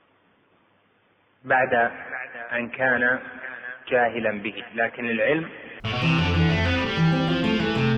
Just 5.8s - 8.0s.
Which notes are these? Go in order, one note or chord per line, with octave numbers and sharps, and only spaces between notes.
A2
B2
C3 E3
F2 D3
D3 E3
F2 A3
B3 C4
G3
A3
G3
E3
C4
F3 C4
F3 A3
E3 A3
C3 A3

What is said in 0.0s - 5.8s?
بعد أن كان جاهلا به لكن العلم